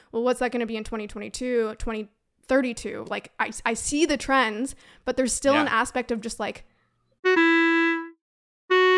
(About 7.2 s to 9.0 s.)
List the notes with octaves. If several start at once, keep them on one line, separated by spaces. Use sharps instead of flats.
F#4
E4
F#4